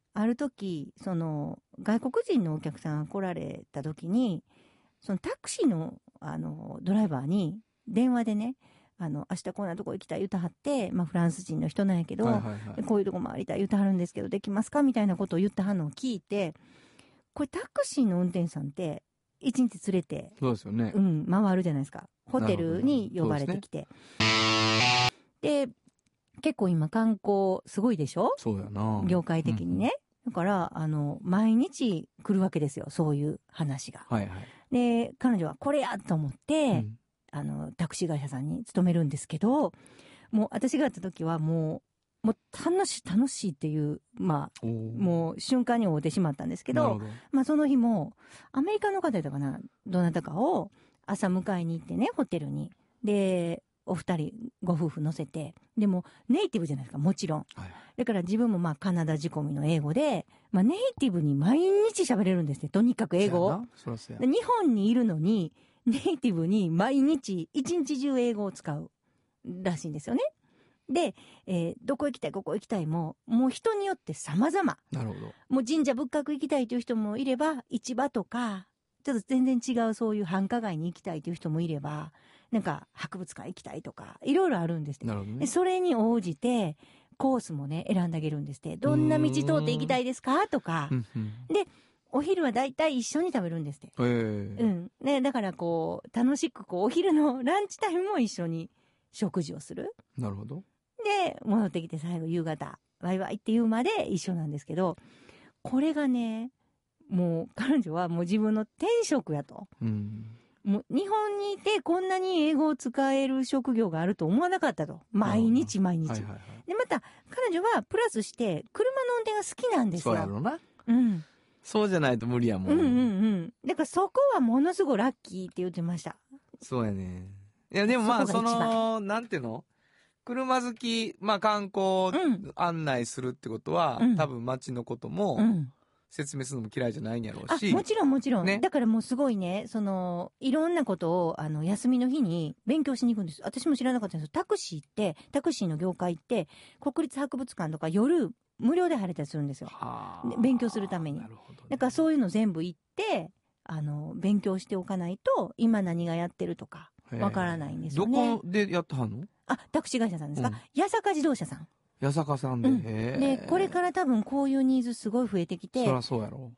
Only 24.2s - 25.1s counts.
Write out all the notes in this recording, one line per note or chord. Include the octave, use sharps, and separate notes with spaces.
A2
B2